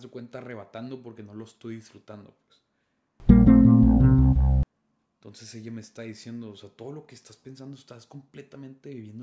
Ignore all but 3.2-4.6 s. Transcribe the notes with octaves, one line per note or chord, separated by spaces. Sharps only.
A#1 G3 A#3
A#2 A3 C4
A#2
A#1
C3
C2
C2